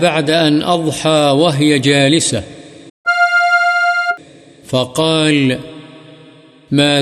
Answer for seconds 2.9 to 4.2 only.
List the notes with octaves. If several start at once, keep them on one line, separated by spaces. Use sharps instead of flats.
F5 F6